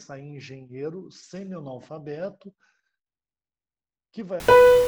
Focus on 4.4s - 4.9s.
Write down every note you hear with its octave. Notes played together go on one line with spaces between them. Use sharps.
B4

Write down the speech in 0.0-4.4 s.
sair engenheiro semi-analfabeto, que vai